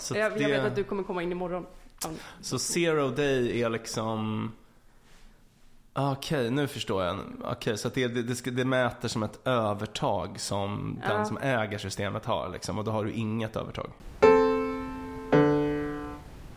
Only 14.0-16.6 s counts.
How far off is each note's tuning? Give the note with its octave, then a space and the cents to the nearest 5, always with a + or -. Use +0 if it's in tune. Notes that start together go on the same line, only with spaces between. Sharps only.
C4 +0 A4 +0
D3 +0 B4 +35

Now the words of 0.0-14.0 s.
Så, Jag, det, jag vet att du kommer komma in imorgon. Ja. så zero day är liksom Okej, nu förstår jag. Okej, så det, det, det, ska, det mäter som ett övertag som den Ja. som äger systemet har liksom, och då har du inget övertag.